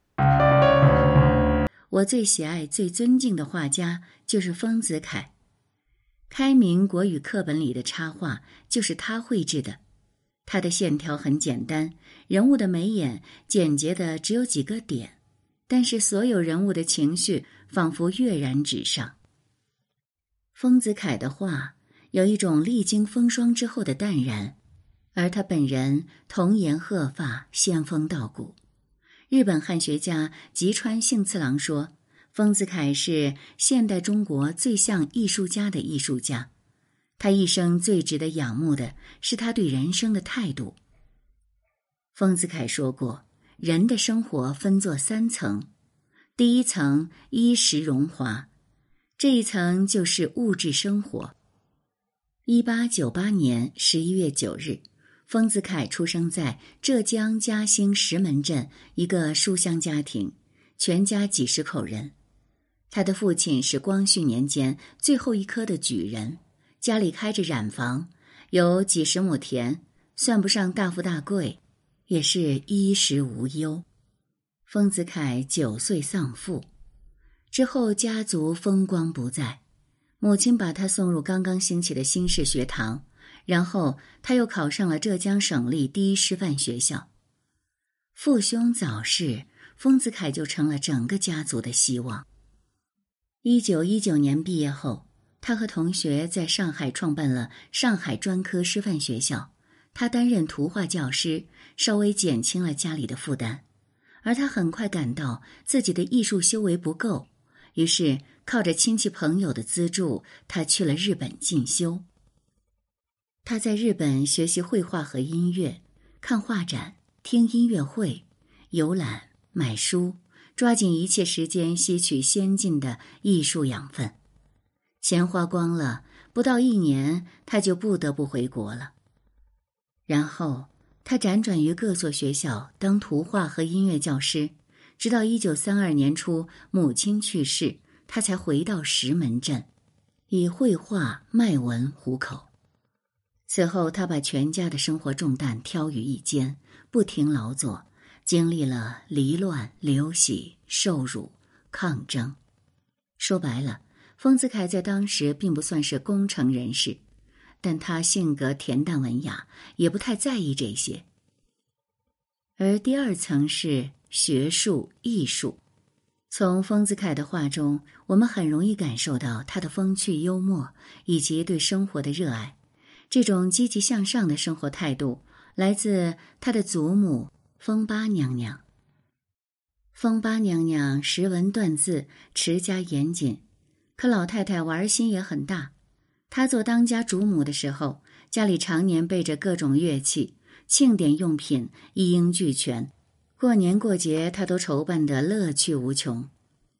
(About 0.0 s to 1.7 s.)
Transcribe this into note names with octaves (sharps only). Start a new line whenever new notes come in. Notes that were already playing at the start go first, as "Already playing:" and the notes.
C#2
D5
C#2
C#5
D2
D2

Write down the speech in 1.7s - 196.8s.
我最喜爱、最尊敬的画家就是丰子恺。开明国语课本里的插画就是他绘制的。他的线条很简单，人物的眉眼简洁的只有几个点，但是所有人物的情绪仿佛跃然纸上。丰子恺的画有一种历经风霜之后的淡然，而他本人童颜鹤发，仙风道骨。日本汉学家吉川幸次郎说，丰子恺是现代中国最像艺术家的艺术家。他一生最值得仰慕的是他对人生的态度。丰子恺说过：“人的生活分作三层，第一层衣食荣华，这一层就是物质生活。”一八九八年十一月九日，丰子恺出生在浙江嘉兴石门镇一个书香家庭，全家几十口人。他的父亲是光绪年间最后一科的举人。家里开着染房，有几十亩田，算不上大富大贵，也是衣食无忧。丰子恺九岁丧父，之后家族风光不再，母亲把他送入刚刚兴起的新式学堂，然后他又考上了浙江省立第一师范学校。父兄早逝，丰子恺就成了整个家族的希望。一九一九年毕业后。他和同学在上海创办了上海专科师范学校，他担任图画教师，稍微减轻了家里的负担。而他很快感到自己的艺术修为不够，于是靠着亲戚朋友的资助，他去了日本进修。他在日本学习绘画和音乐，看画展、听音乐会、游览、买书，抓紧一切时间吸取先进的艺术养分。钱花光了，不到一年，他就不得不回国了。然后他辗转于各所学校当图画和音乐教师，直到一九三二年初母亲去世，他才回到石门镇，以绘画卖文糊口。此后，他把全家的生活重担挑于一肩，不停劳作，经历了离乱、流徙、受辱、抗争。说白了。丰子恺在当时并不算是功成人士，但他性格恬淡文雅，也不太在意这些。而第二层是学术艺术，从丰子恺的画中，我们很容易感受到他的风趣幽默以及对生活的热爱。这种积极向上的生活态度来自他的祖母丰八娘娘。丰八娘娘识文断字，持家严谨。可老太太玩心也很大，她做当家主母的时候，家里常年备着各种乐器，庆典用品一应俱全，过年过节她都筹办的乐趣无穷。